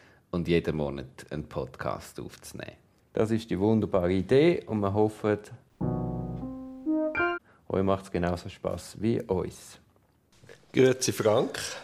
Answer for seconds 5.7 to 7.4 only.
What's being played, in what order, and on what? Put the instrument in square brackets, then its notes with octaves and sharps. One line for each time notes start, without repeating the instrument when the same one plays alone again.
[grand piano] A#1 B2 D#3
C4
[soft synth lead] D#4
[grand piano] F4 G6 D7 [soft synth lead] F6